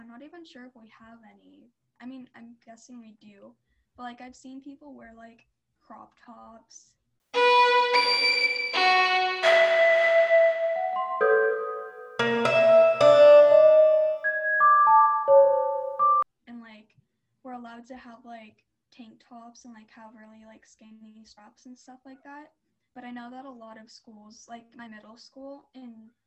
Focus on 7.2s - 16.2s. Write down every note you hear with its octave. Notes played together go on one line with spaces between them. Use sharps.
B4
D7
F#4
E5
F#5
F#5 C6
A4 B4 C#5 D#6 G6 G#6
A#3
E5
D4
D#5
G#6
D6
A5
C#5
C5
D6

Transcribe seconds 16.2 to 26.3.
and like we're allowed to have like tank tops and like have really like skinny straps and stuff like that. But I know that a lot of schools, like my middle school in